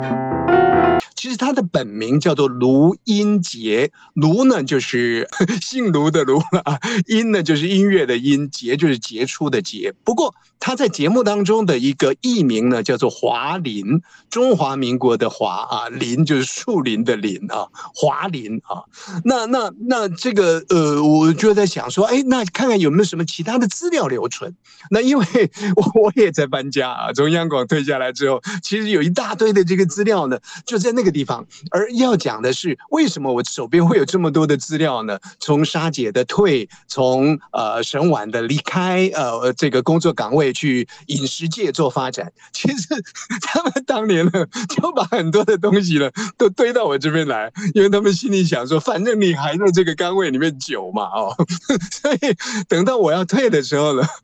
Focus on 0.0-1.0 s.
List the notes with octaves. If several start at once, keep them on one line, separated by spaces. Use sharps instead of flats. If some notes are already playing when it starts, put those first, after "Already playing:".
Already playing: C3
C3
E2
F4
E2 F#4
E2 E4
F4